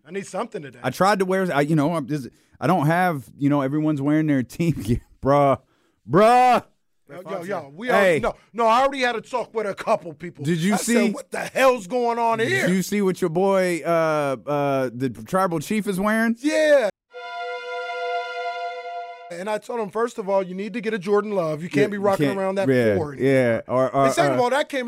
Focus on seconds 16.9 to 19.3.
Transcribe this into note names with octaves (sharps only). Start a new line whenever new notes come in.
B4 F5